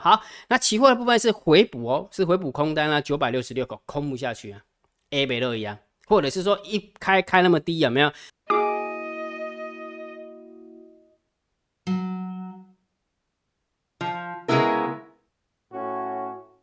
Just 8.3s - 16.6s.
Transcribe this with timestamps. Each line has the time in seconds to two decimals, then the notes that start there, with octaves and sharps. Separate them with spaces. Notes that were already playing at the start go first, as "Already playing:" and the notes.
8.50 A#3 E4 F#4 G#4 D#5 D6
11.87 F#3
14.01 F3
14.48 C#3 G#3 A#3 B3 E4 A#4
15.72 A2 C#4 F#4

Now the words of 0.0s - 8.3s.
好，那期货的部分是回补哦，是回补空单啊，九百六十六口空不下去啊，A 贝乐一样，或者是说一开开那么低有没有？